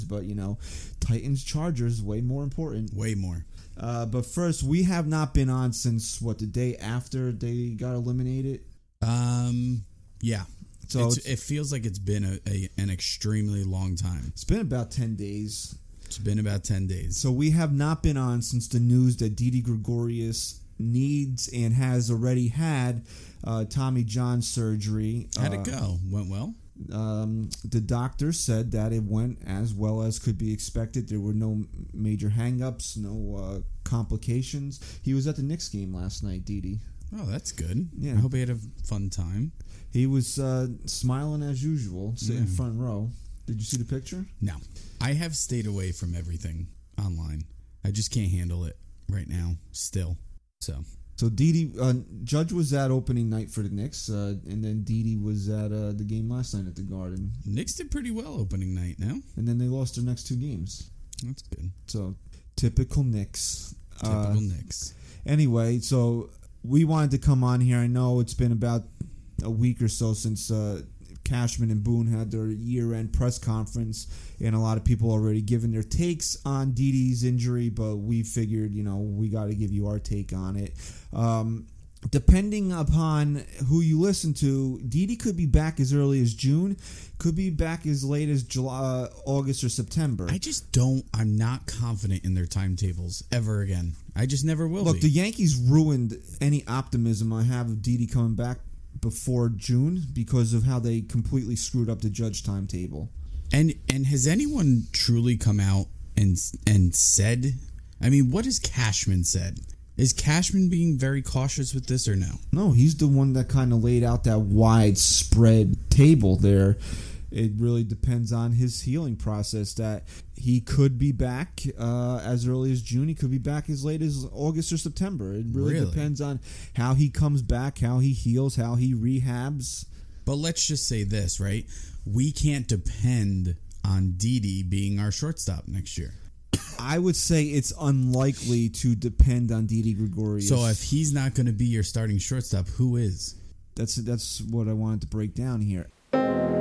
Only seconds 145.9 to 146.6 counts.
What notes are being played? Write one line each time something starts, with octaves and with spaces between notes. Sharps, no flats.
E2 B2 G#3 C4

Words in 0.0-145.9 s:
but you know, Titans Chargers way more important. Way more. Uh, but first, we have not been on since what the day after they got eliminated. Um, yeah. So It's, it's, it feels like it's been a, a an extremely long time. it's been about ten days. It's been about ten days. So we have not been on since the news that Didi Gregorius needs and has already had uh, Tommy John surgery. How'd Uh, it go? Went well. Um, the doctor said that it went as well as could be expected. There were no major hangups, no uh, complications. He was at the Knicks game last night, Didi. Oh, that's good. Yeah. I hope he had a fun time. He was uh, smiling as usual, sitting Yeah. front row. Did you see the picture? No, I have stayed away from everything online. I just can't handle it right now. Still, so So Didi uh, Judge was at opening night for the Knicks, uh, and then Didi was at uh, the game last night at the Garden, Knicks did pretty well opening night. Now and then they lost their next two games. that's good. So typical Knicks. Typical Uh, Knicks. anyway, so we wanted to come on here. I know it's been about a week or so since uh, Cashman and Boone had their year-end press conference, and a lot of people already given their takes on Didi's injury. But we figured, you know, we got to give you our take on it. Um, depending upon who you listen to, Didi could be back as early as June, could be back as late as July, uh, August, or September. I just don't. I'm not confident in their timetables ever again. I just never will Look, be. the Yankees ruined any optimism I have of Didi coming back before June because of how they completely screwed up the judge timetable. And and has anyone truly come out and and said? I mean, what has Cashman said? Is Cashman being very cautious with this or no? No, he's the one that kind of laid out that widespread table there. It really depends on his healing process. That he could be back uh, as early as June. He could be back as late as August or September. It really, Really? depends on how he comes back, how he heals, how he rehabs. But let's just say this, right? We can't depend on Didi being our shortstop next year. I would say it's unlikely to depend on Didi Gregorius. So if he's not going to be your starting shortstop, who is? That's that's what I wanted to break down here.